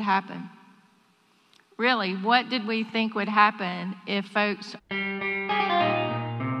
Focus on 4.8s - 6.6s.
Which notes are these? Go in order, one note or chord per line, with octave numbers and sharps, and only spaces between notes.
G3
G3
G3 G#4
G4
F4
A#2 D#4
A#2
C3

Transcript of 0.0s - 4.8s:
happen? Really, what did we think would happen if folks